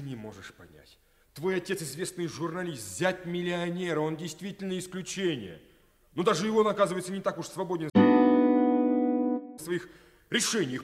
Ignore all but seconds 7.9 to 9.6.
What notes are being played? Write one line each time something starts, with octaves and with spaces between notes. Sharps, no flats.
A3 B3 D4 D#4 F#4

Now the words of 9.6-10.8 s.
в своих решениях,